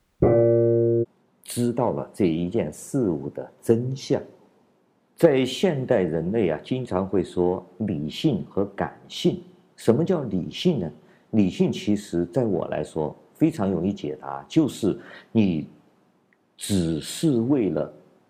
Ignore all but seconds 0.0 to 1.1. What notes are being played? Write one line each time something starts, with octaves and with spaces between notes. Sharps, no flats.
A#2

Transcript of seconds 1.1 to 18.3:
知道了这一件事物的真相。在现代人类啊，经常会说理性和感性。什么叫理性呢？理性其实在我来说非常容易解答，就是你只是为了